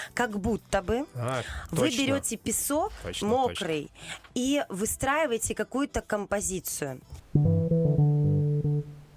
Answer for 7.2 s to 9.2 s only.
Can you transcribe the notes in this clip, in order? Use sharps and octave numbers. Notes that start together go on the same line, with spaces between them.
D3
G2 E3
E3
D3
D3
G2
D3